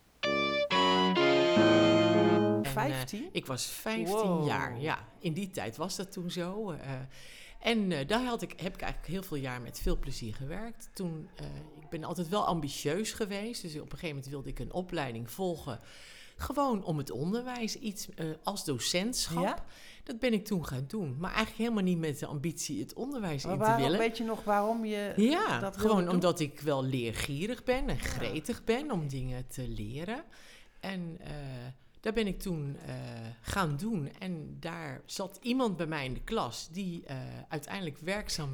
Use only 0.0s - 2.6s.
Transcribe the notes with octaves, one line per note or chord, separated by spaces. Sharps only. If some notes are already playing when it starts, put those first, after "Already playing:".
C#2 D5
F#2 F#3 B5
C#3 F3 F4 D#5
E2 A2
G#3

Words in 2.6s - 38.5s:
15? Uh, ik was 15 wow. jaar, ja. In die tijd was dat toen zo. Uh, en uh, daar had ik, heb ik eigenlijk heel veel jaar met veel plezier gewerkt. Toen, ik ben altijd wel ambitieus geweest. Dus op een gegeven moment wilde ik een opleiding volgen. Gewoon om het onderwijs, iets als docentschap. Ja? Dat ben ik toen gaan doen. Maar eigenlijk helemaal niet met de ambitie het onderwijs maar in waarom, te willen. Weet je nog waarom je ja, dat gewoon doen? omdat ik wel leergierig ben en gretig ben om dingen te leren. En uh, daar ben ik toen uh, gaan doen. En daar zat iemand bij mij in de klas die uh, uiteindelijk werkzaam